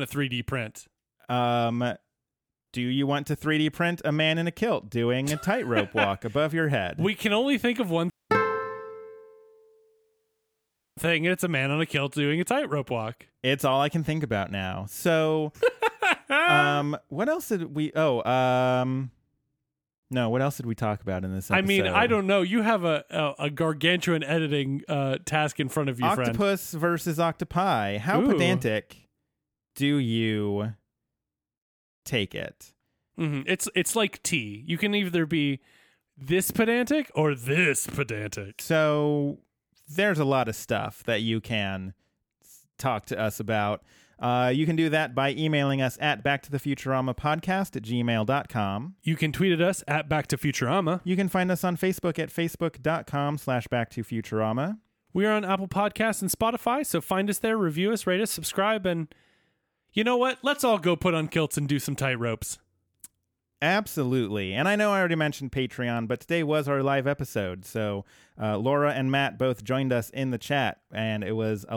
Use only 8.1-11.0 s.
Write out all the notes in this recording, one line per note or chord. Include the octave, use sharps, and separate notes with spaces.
A4 C5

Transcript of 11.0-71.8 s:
thing, and it's a man on a kilt doing a tightrope walk. it's all I can think about now. So, um, what else did we? Oh, um, no, what else did we talk about in this? Episode? I mean, I don't know. You have a a, a gargantuan editing uh, task in front of you, friend. Octopus versus octopi. How Ooh. pedantic do you take it? hmm It's it's like tea. You can either be this pedantic or this pedantic. So there's a lot of stuff that you can talk to us about. Uh, you can do that by emailing us at backtothefuturamapodcast at gmail.com. You can tweet at us at Back to Futurama. You can find us on Facebook at facebook.com slash backtofuturama. We are on Apple Podcasts and Spotify, so find us there, review us, rate us, subscribe, and you know what? Let's all go put on kilts and do some tight ropes. Absolutely. And I know I already mentioned Patreon, but today was our live episode. So uh, Laura and Matt both joined us in the chat, and it was a